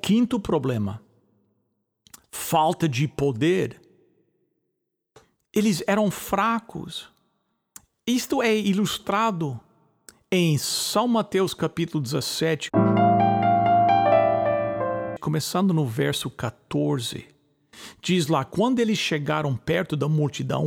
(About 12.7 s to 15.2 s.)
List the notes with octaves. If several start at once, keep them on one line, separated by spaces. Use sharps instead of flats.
A2 E3 G3 E5
F5
G5
F5
F5
G5
D5
E5
D5
C5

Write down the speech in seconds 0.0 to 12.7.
quinto problema: falta de poder. Eles eram fracos. Isto é ilustrado em São Mateus capítulo 17,